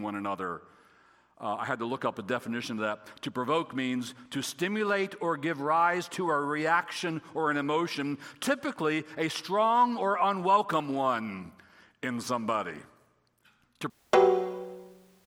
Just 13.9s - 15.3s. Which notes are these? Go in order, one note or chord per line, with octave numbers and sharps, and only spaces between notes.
F#3 G4 B4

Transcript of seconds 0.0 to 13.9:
one another. Uh, I had to look up a definition of that. To provoke means to stimulate or give rise to a reaction or an emotion, typically a strong or unwelcome one in somebody. To